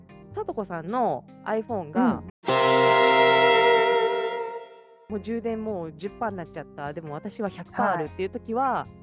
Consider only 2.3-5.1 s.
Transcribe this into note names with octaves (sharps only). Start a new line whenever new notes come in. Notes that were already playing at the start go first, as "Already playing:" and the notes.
G4 A#4 C5 E5 F5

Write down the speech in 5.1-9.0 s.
もう充電もう10%になっちゃった、でも私は100%はい。あるっていう時は、